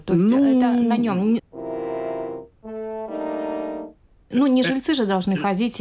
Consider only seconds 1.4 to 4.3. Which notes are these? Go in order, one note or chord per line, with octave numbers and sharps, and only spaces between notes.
F#2 C3 E3 E4 F4 A#4
A3
G3 A3 A#3 D4 D#4